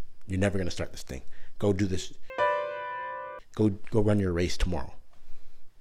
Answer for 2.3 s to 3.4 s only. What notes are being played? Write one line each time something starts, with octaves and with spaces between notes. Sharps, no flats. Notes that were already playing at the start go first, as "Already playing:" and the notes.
Already playing: C5
B4 D5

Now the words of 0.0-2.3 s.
You're never going to start this thing. Go do this.